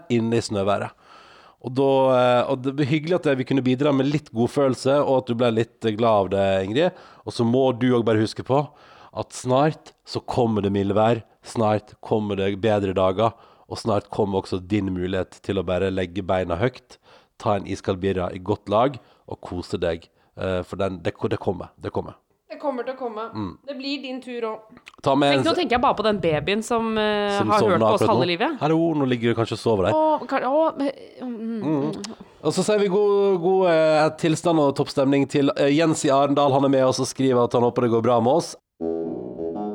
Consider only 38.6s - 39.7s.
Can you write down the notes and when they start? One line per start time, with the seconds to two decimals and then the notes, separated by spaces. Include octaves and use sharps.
38.80 E2
39.05 B1
39.37 E2
39.54 G#2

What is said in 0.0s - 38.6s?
inne i snøværet. Og, da, eh, og det var hyggelig at vi kunne bidra med litt godfølelse, og at du ble litt glad av det, Ingrid. Og så må du òg bare huske på at snart så kommer det mildvær. Snart kommer det bedre dager. Og snart kommer også din mulighet til å bare legge beina høyt, ta en iskald birra i godt lag og kose deg. Eh, For den, det, det kommer. Det kommer. Det kommer til å komme. Mm. Det blir din tur òg. Ta Nå tenker jeg bare på den babyen som, uh, som har hørt på oss halve livet. Hallo, nå ligger du kanskje og sover der. Å, kan- å, mm, Og så sier vi god, god eh, tilstand og toppstemning til eh, Jens i Arendal. Han er med oss og skriver at han håper det går bra med oss.